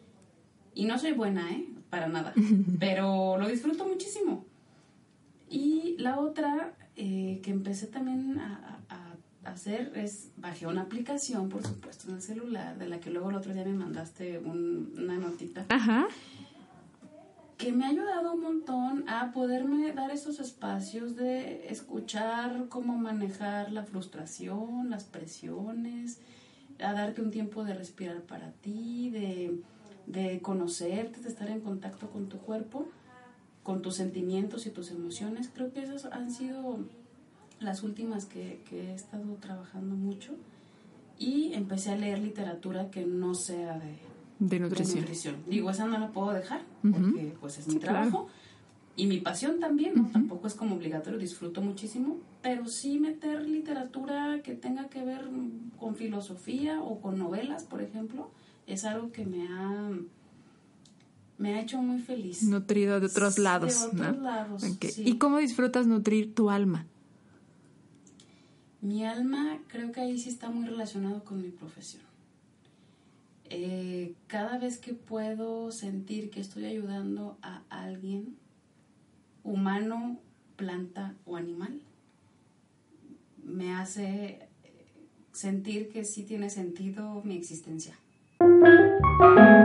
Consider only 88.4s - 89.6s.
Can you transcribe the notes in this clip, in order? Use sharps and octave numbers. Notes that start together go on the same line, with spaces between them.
F4
E4 F4 G#6
G4
D2 C#6
F#4 F5 D#6
G#3 A3 B3 G#4 E5 G#6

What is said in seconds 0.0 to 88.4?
Y no soy buena, ¿eh? Para nada. Pero lo disfruto muchísimo. Y la otra eh, que empecé también a, hacer es, bajé una aplicación, por supuesto, en el celular, de la que luego el otro día me mandaste una notita. Que me ha ayudado un montón a poderme dar esos espacios de escuchar cómo manejar la frustración, las presiones, a darte un tiempo de respirar para ti, de, de conocerte, de estar en contacto con tu cuerpo con tus sentimientos y tus emociones. Creo que esas han sido las últimas que, he estado trabajando mucho. Y empecé a leer literatura que no sea de, de, nutrición. Digo, esa no la puedo dejar porque pues es mi trabajo. Y mi pasión también, Tampoco es como obligatorio, disfruto muchísimo, pero sí meter literatura que tenga que ver con filosofía o con novelas, por ejemplo, es algo que me ha me ha hecho muy feliz. Nutrido de otros lados. De otros lados. ¿Y cómo disfrutas nutrir tu alma? Mi alma creo que ahí sí está muy relacionado con mi profesión. Eh, cada vez que puedo sentir que estoy ayudando a alguien, humano, planta o animal, me hace sentir que sí tiene sentido mi existencia.